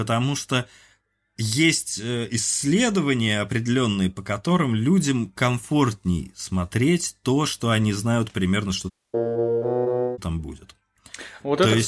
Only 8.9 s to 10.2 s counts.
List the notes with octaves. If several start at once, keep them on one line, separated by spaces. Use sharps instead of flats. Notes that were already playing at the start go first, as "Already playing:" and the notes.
A#2
A#2
B2
B2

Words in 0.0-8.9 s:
Потому что есть э, исследования определенные, по которым людям комфортней смотреть то, что они знают примерно, что